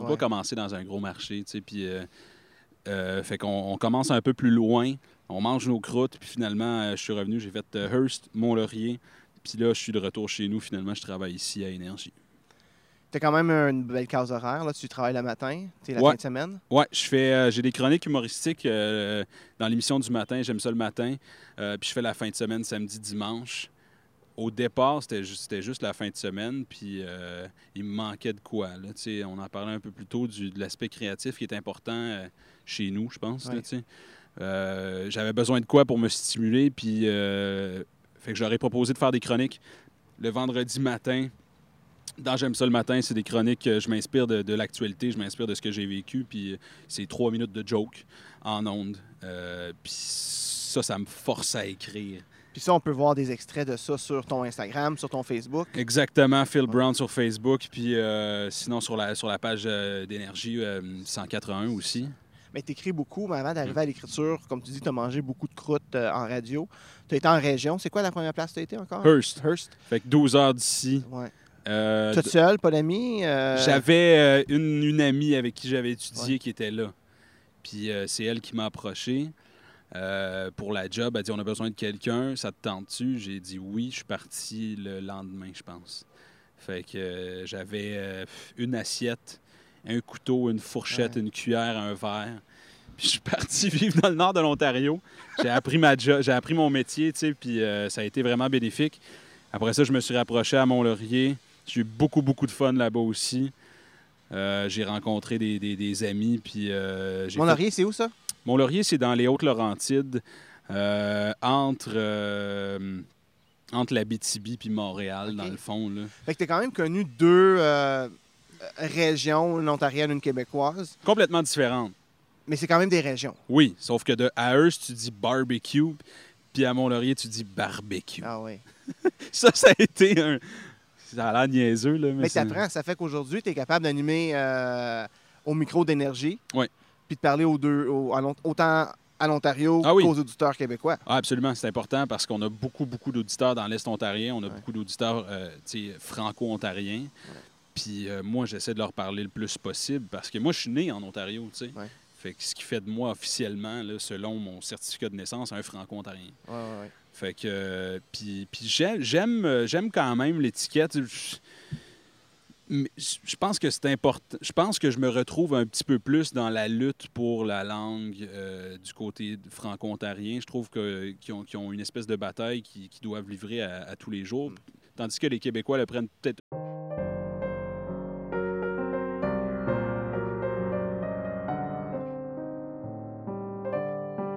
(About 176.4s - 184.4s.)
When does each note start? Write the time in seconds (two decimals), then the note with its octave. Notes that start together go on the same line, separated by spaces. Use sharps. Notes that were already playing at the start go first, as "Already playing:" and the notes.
176.52 D#3 C5
176.90 D5
176.97 F#1 C5
177.42 F#1 C5
177.87 F#2
178.32 F#3 A#4
178.62 A#4
178.78 C4
178.93 C5
179.22 C2 D5
179.67 A#2 C5
180.13 F#3 A#4
180.42 C5
180.57 F#2
180.72 D5
181.02 F#2 D#5
181.25 D#5
181.48 D3 F#5
181.70 D#5
181.93 C4 C5
182.37 D#4
182.83 A2
183.27 G3
183.65 C5
183.73 D3 D5
184.18 G3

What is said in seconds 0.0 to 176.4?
peut Ouais. pas commencer dans un gros marché, tu sais. Puis, euh, fait qu'on on commence un peu plus loin. On mange nos croûtes. Puis finalement, euh, je suis revenu. J'ai fait euh, Hearst, Mont-Laurier. Puis là, je suis de retour chez nous. Finalement, je travaille ici à Énergie. Tu as quand même une belle case horaire. Là. Tu travailles le matin, tu es la Ouais. fin de semaine. Fais, euh, j'ai des chroniques humoristiques euh, dans l'émission du matin. J'aime ça le matin. Euh, puis je fais la fin de semaine samedi, dimanche. Au départ, c'était juste, la fin de semaine, puis euh, il me manquait de quoi. Là, on en parlait un peu plus tôt du, de l'aspect créatif qui est important euh, chez nous, je pense. Ouais. Euh, j'avais besoin de quoi pour me stimuler, puis fait que j'aurais proposé de faire des chroniques le vendredi matin. Dans J'aime ça le matin, c'est des chroniques, je m'inspire de, de l'actualité, je m'inspire de ce que j'ai vécu, puis c'est trois minutes de joke en ondes. Puis ça, ça me force à écrire. Puis ça, on peut voir des extraits de ça sur ton Instagram, sur ton Facebook. Exactement, Phil Brown sur Facebook, puis euh, sinon sur la, sur la page euh, d'énergie euh, 181 aussi. Mais tu écris beaucoup, mais avant d'arriver Mm. à l'écriture, comme tu dis, tu as mangé beaucoup de croûtes euh, en radio. Tu as été en région. C'est quoi la première place que tu as été encore? Hearst. Hearst. Fait que 12 heures d'ici. Ouais. Euh, Toute seule, pas d'amis? euh, J'avais euh, une, une amie avec qui j'avais étudié Ouais. qui était là. Puis euh, c'est elle qui m'a approché euh, pour la job. Elle a dit On a besoin de quelqu'un, ça te tente-tu? J'ai dit oui. Je suis parti le lendemain, je pense. Fait que euh, j'avais euh, une assiette, un couteau, une fourchette, Ouais. une cuillère, un verre. Puis je suis parti vivre dans le nord de l'Ontario. J'ai appris ma job, j'ai appris mon métier, tu sais, puis ça a été vraiment bénéfique. Après ça, je me suis rapproché à Mont-Laurier. J'ai eu beaucoup, beaucoup de fun là-bas aussi. Euh, j'ai rencontré des, des- des amis, puis euh, j'ai Mon fait- laurier, c'est où ça? Mont-Laurier, c'est dans les Hautes-Laurentides, euh, entre, euh, entre la BTB puis Montréal, dans le fond. Là. Fait que tu as quand même connu deux euh, régions, une ontarienne, une québécoise. Complètement différente. Mais c'est quand même des régions. Oui, sauf que de à Hearst, tu dis barbecue, puis à Mont-Laurier, tu dis barbecue. Ah oui. Ça, ça a été un... Ça a l'air niaiseux, là, mais, Mais c'est- tu apprends, ça fait qu'aujourd'hui, tu es capable d'animer au micro d'énergie. Ouais. Puis de parler aux deux, aux- autant à l'Ontario Ah oui. qu'aux auditeurs québécois. Ah, absolument, c'est important parce qu'on a beaucoup, beaucoup d'auditeurs dans l'Est ontarien. On a Ouais. beaucoup d'auditeurs euh, franco-ontariens. Puis euh, moi, j'essaie de leur parler le plus possible parce que moi, je suis né en Ontario, tu sais. Ouais. Fait que ce qui fait de moi officiellement, là, selon mon certificat de naissance, un franco-ontarien. Fait que. euh, puis puis j'aime, j'aime, j'aime quand même l'étiquette. Je- pense que c'est important. Je pense que je me retrouve un petit peu plus dans la lutte pour la langue euh, du côté franco-ontarien. Je trouve qu'ils, ont, une espèce de bataille qu'ils, doivent livrer à, à tous les jours. Mm. Tandis que les Québécois le prennent peut-être